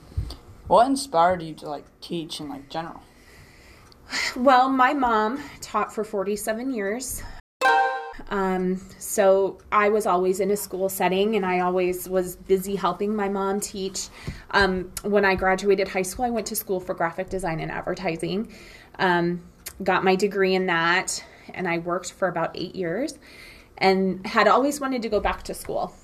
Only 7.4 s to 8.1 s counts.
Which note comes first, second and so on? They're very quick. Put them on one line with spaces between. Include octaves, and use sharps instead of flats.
C5 G5 A#4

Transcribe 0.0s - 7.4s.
What inspired you to like teach in like general? Well, my mom taught for 47 years.